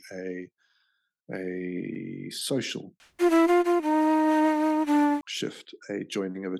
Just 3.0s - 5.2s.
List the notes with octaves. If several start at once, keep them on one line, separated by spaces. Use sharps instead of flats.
F4
E4
F4
F4
D#4
D4